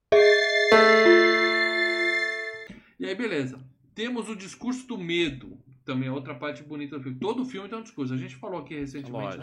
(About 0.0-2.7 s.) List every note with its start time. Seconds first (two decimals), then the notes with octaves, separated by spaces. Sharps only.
0.12 G#4 D#5 E5 A6 C7
0.72 A3
1.06 F4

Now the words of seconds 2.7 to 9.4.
E aí, beleza. Temos o discurso do medo. Também é outra parte bonita do filme. Todo filme tem um discurso. A gente falou aqui recentemente Lógico.